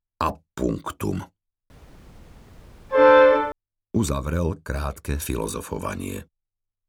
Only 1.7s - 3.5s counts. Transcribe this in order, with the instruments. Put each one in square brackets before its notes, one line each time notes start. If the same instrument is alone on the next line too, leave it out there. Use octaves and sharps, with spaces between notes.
[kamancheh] D4 A4 [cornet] C5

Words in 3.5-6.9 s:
uzavrel krátke filozofovanie.